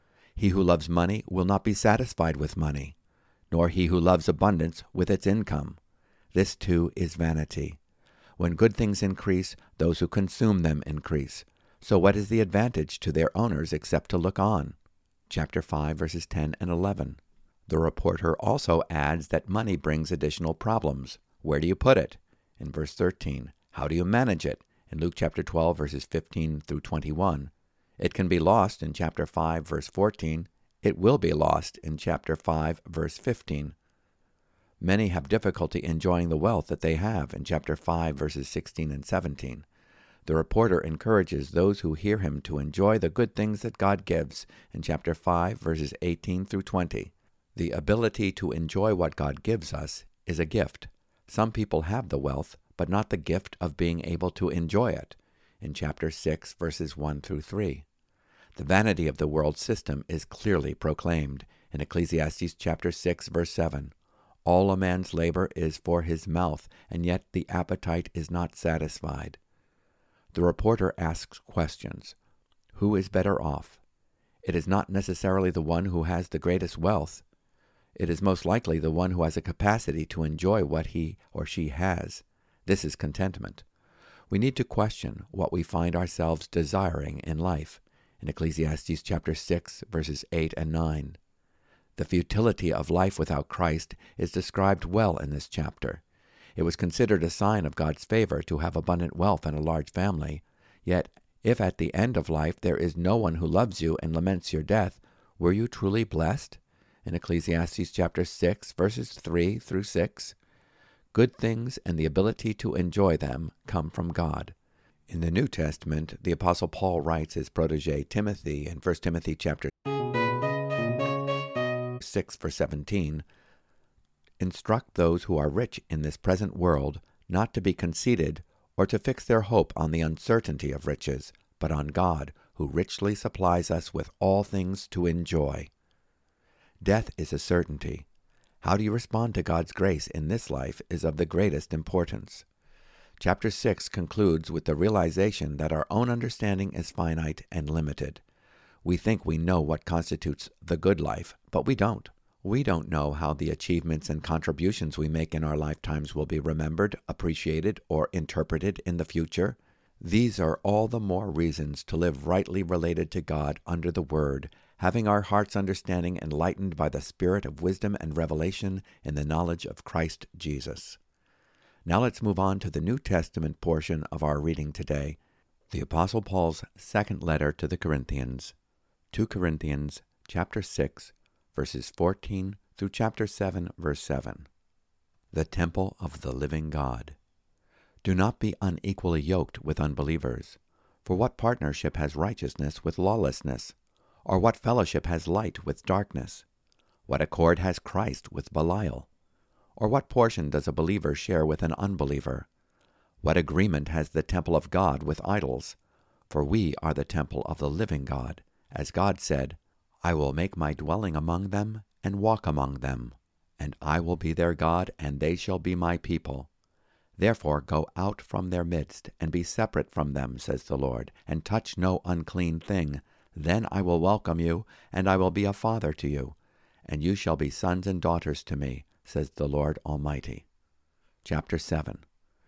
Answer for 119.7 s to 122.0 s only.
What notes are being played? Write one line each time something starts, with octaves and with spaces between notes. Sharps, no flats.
C#3 G#4
B2
A#2 B4
B2
C#3 D#5
D#5
A#2
B2
C#3 C#5
C#5
B2 D#5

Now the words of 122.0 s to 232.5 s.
6 verse 17, instruct those who are rich in this present world not to be conceited or to fix their hope on the uncertainty of riches, but on God, who richly supplies us with all things to enjoy. Death is a certainty. How do you respond to God's grace in this life is of the greatest importance. Chapter 6 concludes with the realization that our own understanding is finite and limited. We think we know what constitutes the good life, but we don't. We don't know how the achievements and contributions we make in our lifetimes will be remembered, appreciated, or interpreted in the future. These are all the more reasons to live rightly related to God under the Word, having our heart's understanding enlightened by the Spirit of wisdom and revelation in the knowledge of Christ Jesus. Now let's move on to the New Testament portion of our reading today, the Apostle Paul's second letter to the Corinthians, 2 Corinthians chapter 6 verses 14 through chapter 7, verse 7. The temple of the living God. Do not be unequally yoked with unbelievers. For what partnership has righteousness with lawlessness? Or what fellowship has light with darkness? What accord has Christ with Belial? Or what portion does a believer share with an unbeliever? What agreement has the temple of God with idols? For we are the temple of the living God, as God said, I will make my dwelling among them, and walk among them, and I will be their God, and they shall be my people. Therefore go out from their midst, and be separate from them, says the Lord, and touch no unclean thing. Then I will welcome you, and I will be a father to you, and you shall be sons and daughters to me, says the Lord Almighty. Chapter 7